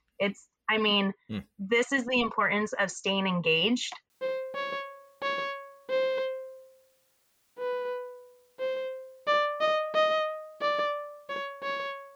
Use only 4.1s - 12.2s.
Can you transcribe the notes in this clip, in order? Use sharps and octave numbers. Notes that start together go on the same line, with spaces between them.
C5
C#5
C#5
C5
B4
C5
D5
D#5
D#5
D5
C#5
C#5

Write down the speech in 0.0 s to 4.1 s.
It's, I mean, mm. this is the importance of staying engaged.